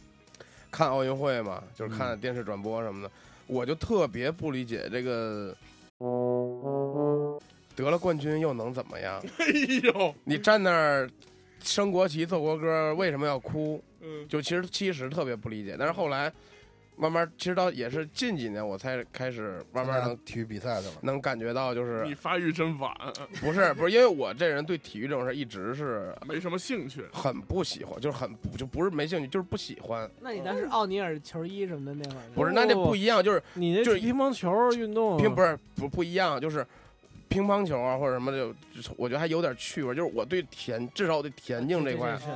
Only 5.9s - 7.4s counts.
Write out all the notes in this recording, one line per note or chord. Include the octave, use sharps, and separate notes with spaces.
B2
C#3
D3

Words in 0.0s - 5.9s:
看奥运会嘛，就是看电视转播什么的，我就特别不理解这个